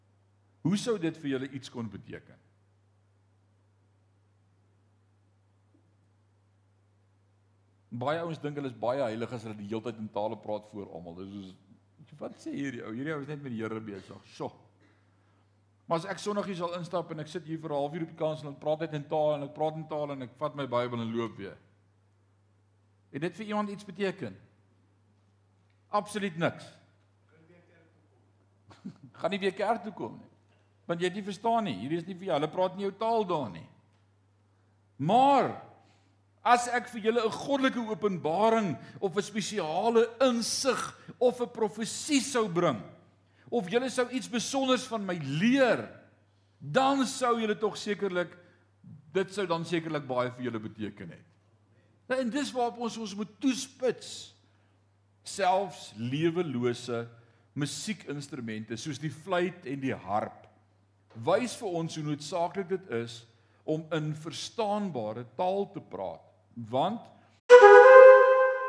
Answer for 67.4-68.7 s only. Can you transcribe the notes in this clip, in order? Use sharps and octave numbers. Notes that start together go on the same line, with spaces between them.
B4
G#4
B4
C5